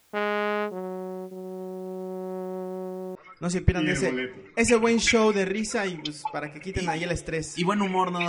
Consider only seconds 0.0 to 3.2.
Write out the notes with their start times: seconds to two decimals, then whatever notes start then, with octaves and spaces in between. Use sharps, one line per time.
0.14 G#3
0.72 F#3
1.32 F#3